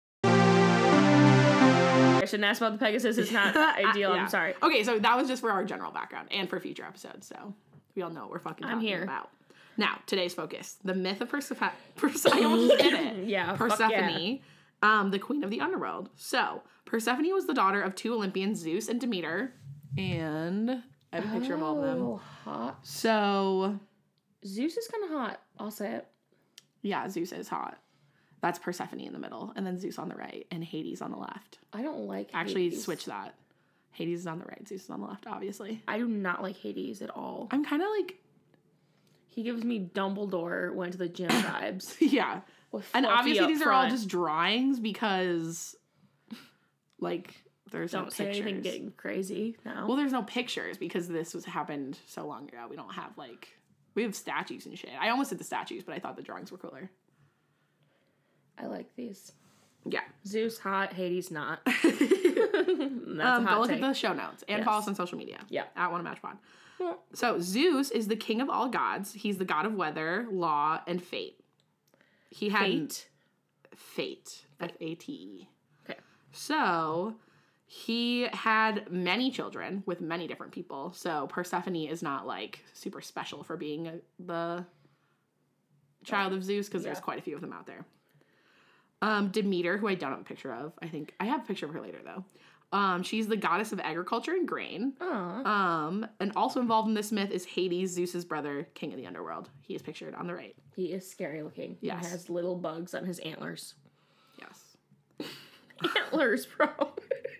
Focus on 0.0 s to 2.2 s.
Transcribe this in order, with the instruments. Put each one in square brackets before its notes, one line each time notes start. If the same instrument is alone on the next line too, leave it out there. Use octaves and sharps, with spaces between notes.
[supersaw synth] A#2 F3 G4
C3 G3 D4
D4
C3 F3 C4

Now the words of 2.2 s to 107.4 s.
I shouldn't ask about the Pegasus. It's not ideal. Yeah. I'm sorry. Okay, so that was just for our general background and for future episodes. So we all know what we're fucking talking here. about. Now, today's focus: the myth of Persephone. Perse- I almost did it. Yeah, Persephone, um, the queen of the underworld. So Persephone was the daughter of two Olympians, Zeus and Demeter, and I have a picture of all of them. Oh, hot. So Zeus is kind of hot. I'll say it. Yeah, Zeus is hot. That's Persephone in the middle, and then Zeus on the right, and Hades on the left. I don't like. Actually, Hades. switch that. Hades is on the right, Zeus is on the left, obviously. I do not like Hades at all. I'm kind of like, He gives me Dumbledore went to the gym vibes. yeah. And obviously, these are all just drawings because, like, there's no don't say pictures. anything getting crazy now. well, there's no pictures because this was happened so long ago. We don't have like we have statues and shit. I almost did the statues, but I thought the drawings were cooler. I like these. Yeah. Zeus hot, Hades not. Um, go look take. at the show notes and Yes. follow us on social media. Yeah. At One Match Pod. So Zeus is the king of all gods. He's the god of weather, law, and fate. He had Fate. fate. F A T E. Okay. So he had many children with many different people. So Persephone is not like super special for being a, the child of Zeus because there's quite a few of them out there. Um, Demeter, who I don't have a picture of, I think I have a picture of her later though. Um, she's the goddess of agriculture and grain. Aw. Um, and also involved in this myth is Hades, Zeus's brother, king of the underworld. He is pictured on the right. He is scary looking. Yes. He has little bugs on his antlers. Yes, antlers, bro.